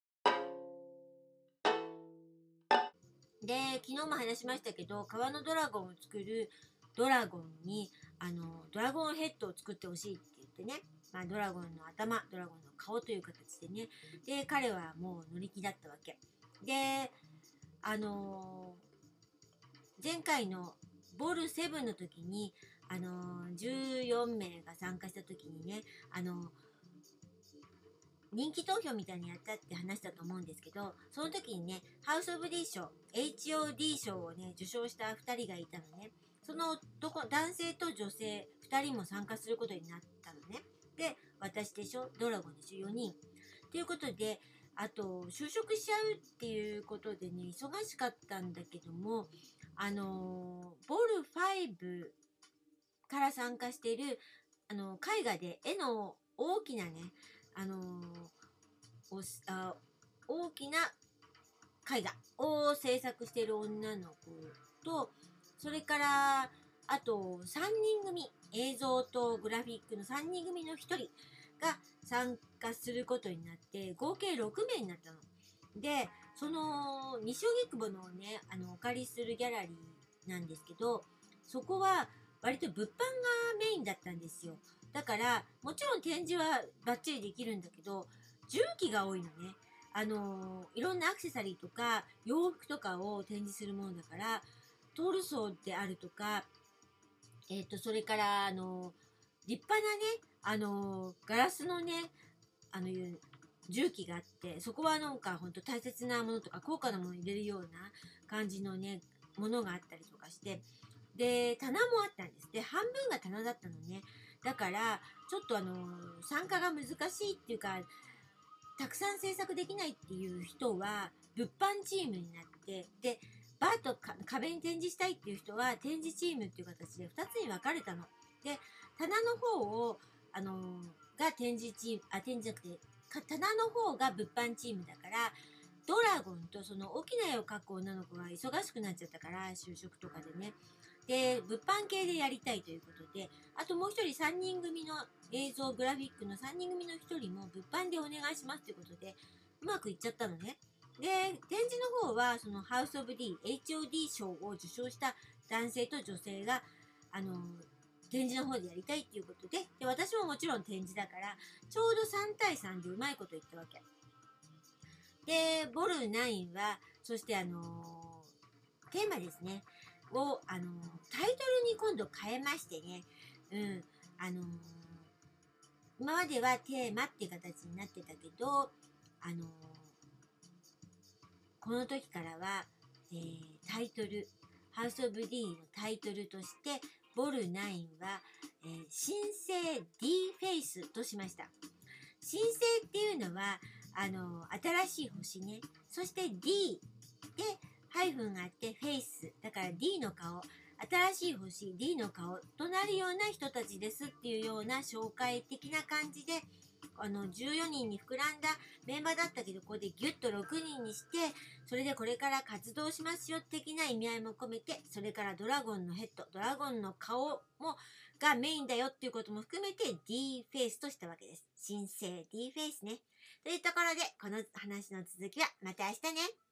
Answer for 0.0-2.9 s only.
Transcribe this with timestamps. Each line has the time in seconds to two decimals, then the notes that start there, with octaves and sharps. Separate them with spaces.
0.26 C#3 F3 B5
1.65 E3 F#4 A4
2.71 F#5 G#5 A5